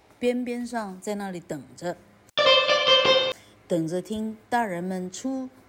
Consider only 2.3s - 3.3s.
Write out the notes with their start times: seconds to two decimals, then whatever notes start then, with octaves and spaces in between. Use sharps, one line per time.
2.39 D5
2.46 C5
2.70 D5
2.88 C5
3.06 C5